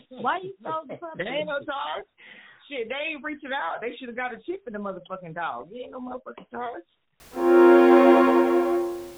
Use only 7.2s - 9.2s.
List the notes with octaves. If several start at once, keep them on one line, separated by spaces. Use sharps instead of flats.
C4 F4 A#4 C#5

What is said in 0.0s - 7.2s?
Why you stole the puppy? There ain't no charge. Shit, they ain't reaching out. They should have got a chip in the motherfucking dog. There ain't no motherfucking charge.